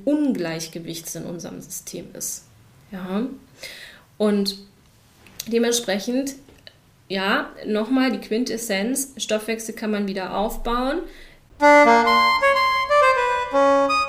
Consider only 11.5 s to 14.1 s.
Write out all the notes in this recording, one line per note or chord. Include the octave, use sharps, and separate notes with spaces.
D4
A#3
C6
C#5
C6
D5
C5
B4
C#4
D#6